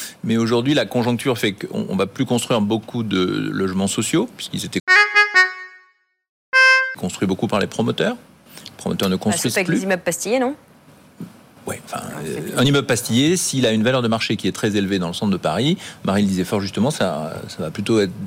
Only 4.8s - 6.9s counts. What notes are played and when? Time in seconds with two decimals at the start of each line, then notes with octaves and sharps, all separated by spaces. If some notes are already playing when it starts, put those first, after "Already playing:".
4.89 F#4
4.96 G#4
5.16 G#4
5.35 F#4
6.54 C5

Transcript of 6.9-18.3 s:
construits beaucoup par les promoteurs. Promoteurs ne bah, plus. Avec les immeubles pastillés, non Ouais, enfin, euh, un immeuble pastillé, s'il a une valeur de marché qui est très élevée dans le centre de Paris, Marie le disait fort justement, ça, ça va plutôt être,